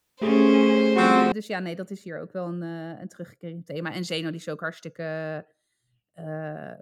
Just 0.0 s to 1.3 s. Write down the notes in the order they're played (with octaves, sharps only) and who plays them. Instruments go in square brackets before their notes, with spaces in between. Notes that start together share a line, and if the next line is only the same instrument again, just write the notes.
[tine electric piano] A3 G4 G#4 [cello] C#4 [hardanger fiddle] C5
[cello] F3 G3 [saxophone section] C4 F#4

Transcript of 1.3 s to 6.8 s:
Dus ja, nee, dat is hier ook wel een, eh een terugkerend thema. En Zeno die is ook hartstikke... eh,